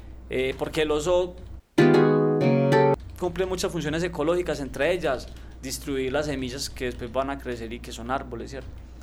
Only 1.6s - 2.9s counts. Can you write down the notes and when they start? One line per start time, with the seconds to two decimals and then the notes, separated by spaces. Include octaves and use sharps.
1.78 D#3 G#3 B3 F4 G4
1.94 F#4 G#4
2.41 C#3 F#3 A#3
2.72 G4 A4